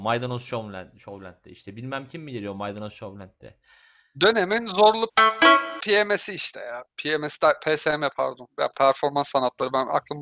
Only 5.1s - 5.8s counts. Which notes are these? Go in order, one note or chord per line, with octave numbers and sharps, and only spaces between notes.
A3
C#4 E4